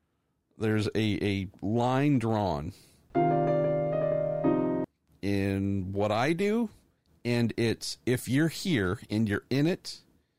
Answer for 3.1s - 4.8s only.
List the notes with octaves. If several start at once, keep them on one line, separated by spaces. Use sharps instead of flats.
C3 D#3 F4 F5
D5
D5
D5
D#5
D5
D5
C3 F3 D#4 D#5